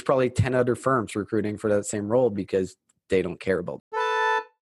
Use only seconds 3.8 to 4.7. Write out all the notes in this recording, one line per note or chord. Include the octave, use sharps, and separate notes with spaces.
A4 B4 A5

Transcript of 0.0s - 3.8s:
probably ten other firms recruiting for that same role because they don't care about